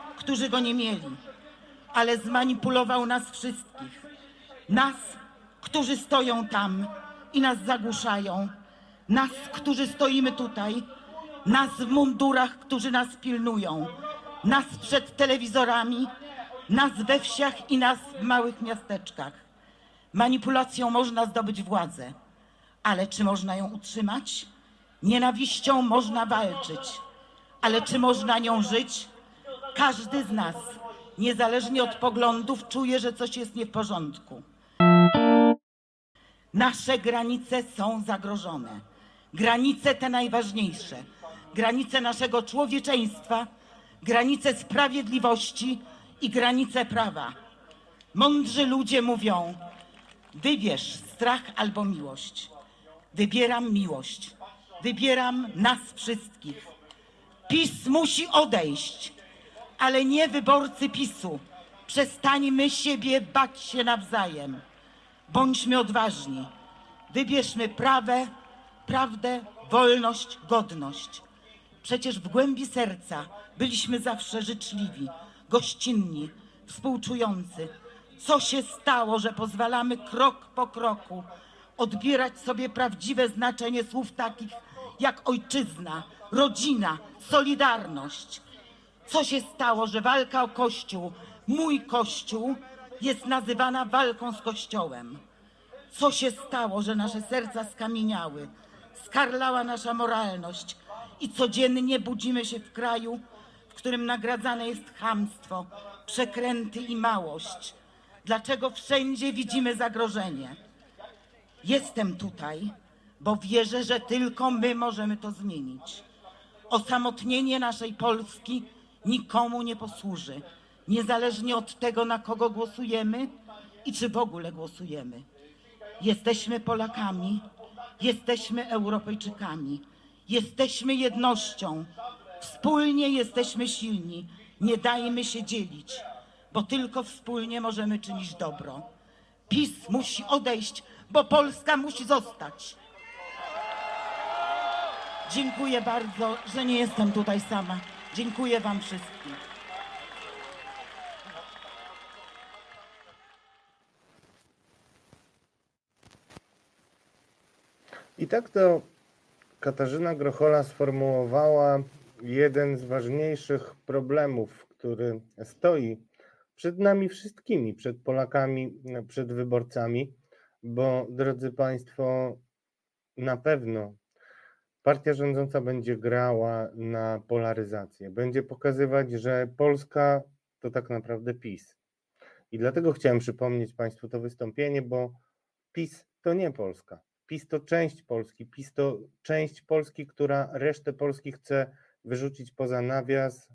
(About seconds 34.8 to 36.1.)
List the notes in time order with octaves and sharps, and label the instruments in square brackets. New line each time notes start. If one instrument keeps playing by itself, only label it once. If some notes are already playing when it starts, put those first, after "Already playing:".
Already playing: [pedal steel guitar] F3 E5
A#3 D4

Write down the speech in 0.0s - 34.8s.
którzy go nie mieli, ale zmanipulował nas wszystkich. Nas, którzy stoją tam i nas zagłuszają. Nas, którzy stoimy tutaj. Nas w mundurach, którzy nas pilnują. Nas przed telewizorami. Nas we wsiach i nas w małych miasteczkach. Manipulacją można zdobyć władzę, ale czy można ją utrzymać? Nienawiścią można walczyć, ale czy można nią żyć? Każdy z nas, niezależnie od poglądów, czuje, że coś jest nie w porządku.